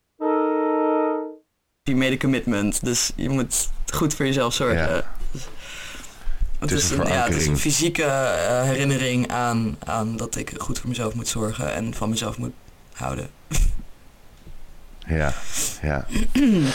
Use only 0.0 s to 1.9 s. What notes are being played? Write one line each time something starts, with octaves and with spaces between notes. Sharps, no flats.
D#4 A4 A#4 D#5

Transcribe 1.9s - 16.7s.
Je made a commitment. Dus je moet goed voor jezelf zorgen. Ja. Dus, het, is een, ja, het is een fysieke uh, herinnering aan, aan dat ik goed voor mezelf moet zorgen en van mezelf moet houden. Ja, ja.